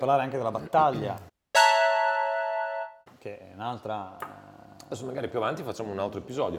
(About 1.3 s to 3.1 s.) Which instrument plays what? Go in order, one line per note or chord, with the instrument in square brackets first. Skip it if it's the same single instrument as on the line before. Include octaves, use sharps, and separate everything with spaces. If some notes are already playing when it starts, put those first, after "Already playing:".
[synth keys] C#5 E5 A5 A#5 F#6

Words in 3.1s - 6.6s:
che è un'altra Adesso magari più avanti facciamo un altro episodio